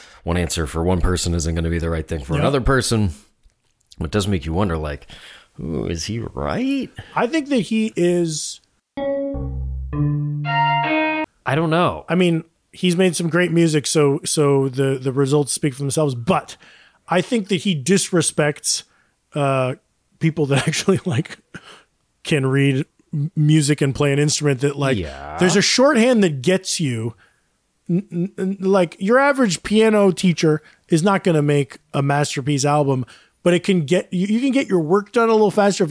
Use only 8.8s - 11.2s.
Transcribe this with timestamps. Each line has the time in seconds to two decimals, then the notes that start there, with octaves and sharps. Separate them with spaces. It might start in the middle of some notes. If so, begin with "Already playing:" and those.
8.97 C#4
9.34 C2
9.93 D3
10.45 F5 A#5
10.83 D#4